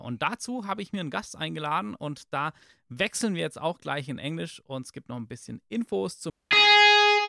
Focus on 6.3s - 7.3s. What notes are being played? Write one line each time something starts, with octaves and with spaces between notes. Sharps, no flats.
G#4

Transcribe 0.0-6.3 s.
Und dazu habe ich mir einen Gast eingeladen und da wechseln wir jetzt auch gleich in Englisch und es gibt noch ein bisschen Infos zu